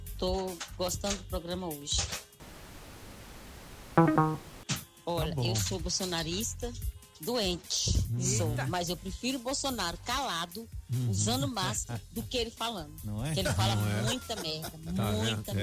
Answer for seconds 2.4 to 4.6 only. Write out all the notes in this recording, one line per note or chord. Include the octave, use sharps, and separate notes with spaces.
E3
D#4
D#3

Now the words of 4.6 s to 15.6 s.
Olha, bom. eu sou bolsonarista doente, sou, mas eu prefiro o Bolsonaro calado, Uhum. usando máscara, do que ele falando. Não é? Porque ele fala Não é. muita merda, Tá muita vendo?